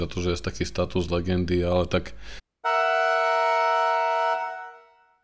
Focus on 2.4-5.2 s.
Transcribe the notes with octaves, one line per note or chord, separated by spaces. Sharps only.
A#4 E5 F#5